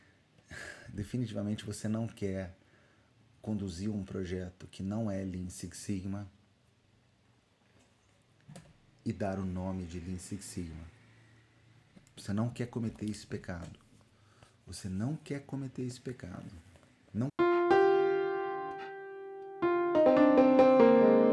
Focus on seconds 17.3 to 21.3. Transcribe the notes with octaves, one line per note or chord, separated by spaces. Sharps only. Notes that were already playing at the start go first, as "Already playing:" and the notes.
F4
G4
F4
D#4
C4
D4
C4
C4
A#3
G#3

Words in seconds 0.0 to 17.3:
definitivamente você não quer conduzir um projeto que não é Lean Six Sigma e dar o nome de Lean Six Sigma. Você não quer cometer esse pecado. Você não quer cometer esse pecado. Não